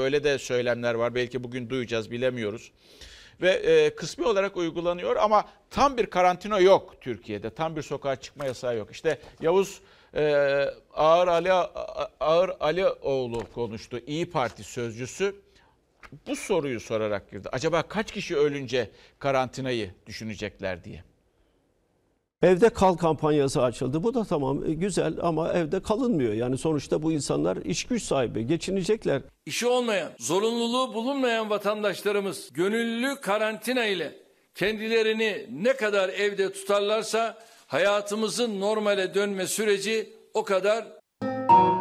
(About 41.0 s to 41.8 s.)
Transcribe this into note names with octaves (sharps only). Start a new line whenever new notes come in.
C4
E2 F#3 A#5